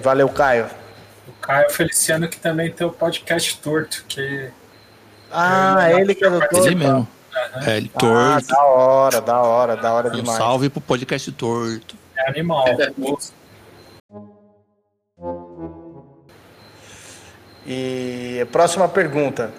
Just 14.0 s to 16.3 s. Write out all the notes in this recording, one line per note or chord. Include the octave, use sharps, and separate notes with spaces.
G#2 G#3
F2 F3
E2 E3
C#3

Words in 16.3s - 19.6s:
E a próxima pergunta.